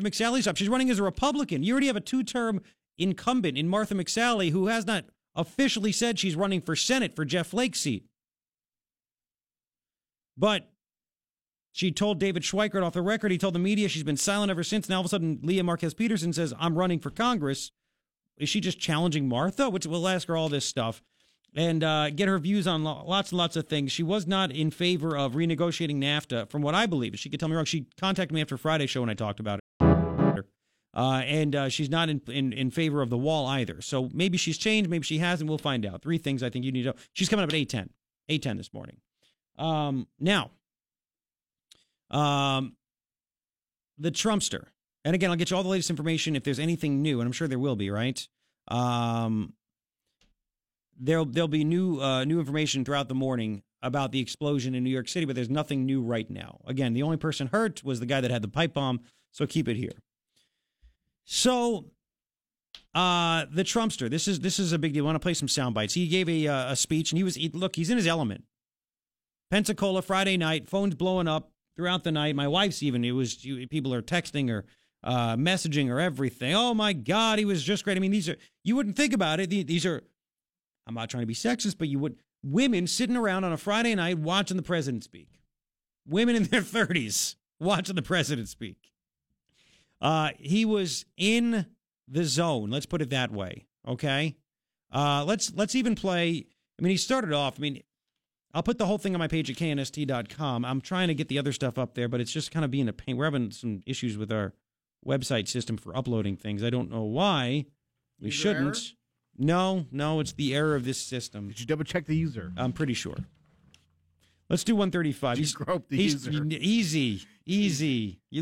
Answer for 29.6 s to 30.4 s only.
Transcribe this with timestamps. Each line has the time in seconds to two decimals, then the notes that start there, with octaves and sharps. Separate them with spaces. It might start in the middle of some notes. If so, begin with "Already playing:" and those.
29.80 E2 C#3 E3 G3
30.18 C#3 E3 G3